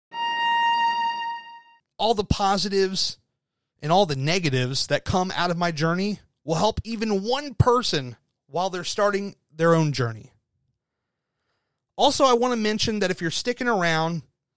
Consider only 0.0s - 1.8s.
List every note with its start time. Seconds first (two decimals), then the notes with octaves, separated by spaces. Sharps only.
0.15 A#5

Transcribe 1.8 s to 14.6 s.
all the positives and all the negatives that come out of my journey will help even one person while they're starting their own journey. Also, I want to mention that if you're sticking around,